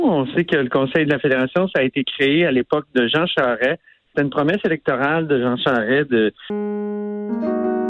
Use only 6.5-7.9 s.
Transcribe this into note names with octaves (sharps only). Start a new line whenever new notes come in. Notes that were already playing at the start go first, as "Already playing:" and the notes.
Already playing: G#3
A#3
D#4
F#4
F#4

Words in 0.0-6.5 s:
On sait que le Conseil de la Fédération, ça a été créé à l'époque de Jean Charest. C'est une promesse électorale de Jean Charest de